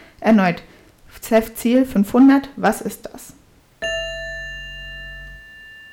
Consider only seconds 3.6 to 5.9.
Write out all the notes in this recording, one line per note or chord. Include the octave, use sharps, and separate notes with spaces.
F#1 E5 A6 F7